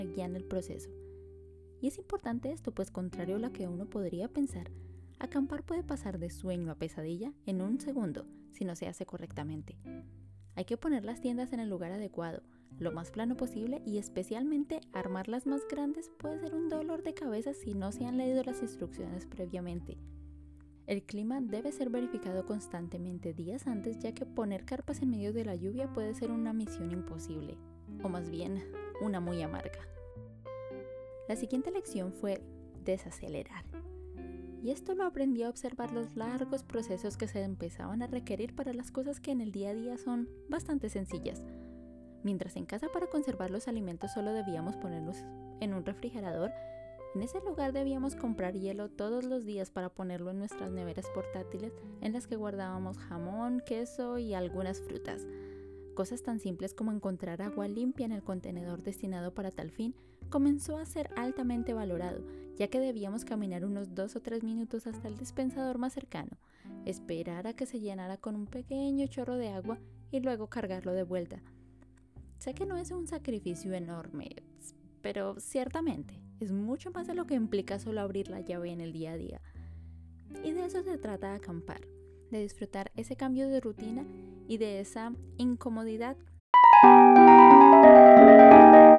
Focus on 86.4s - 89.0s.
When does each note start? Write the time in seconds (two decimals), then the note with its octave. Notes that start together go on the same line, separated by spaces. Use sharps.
86.54 B5
86.64 A#5
86.73 G#5
86.83 B3 G4 G5
87.16 B3 E4 G4 G5
87.27 A#5
87.38 B5
87.51 C#4 G4 A#5
87.61 G#5
87.72 E5
87.83 B3 G4 D#5
87.95 G5
88.06 E5
88.17 A#3 C#4 G#4 E5
88.28 D#5
88.39 G5
88.51 A#3 D#4 G4 G#5
88.61 G5
88.73 D#5